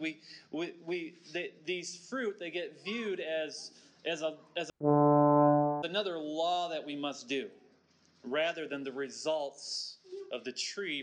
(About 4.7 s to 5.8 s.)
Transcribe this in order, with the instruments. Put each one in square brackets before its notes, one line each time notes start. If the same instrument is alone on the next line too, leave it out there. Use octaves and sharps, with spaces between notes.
[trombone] D3